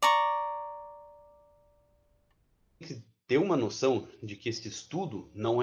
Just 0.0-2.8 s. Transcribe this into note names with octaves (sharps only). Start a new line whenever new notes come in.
D5 A#5 C#6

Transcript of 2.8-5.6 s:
que ter uma noção de que esse estudo não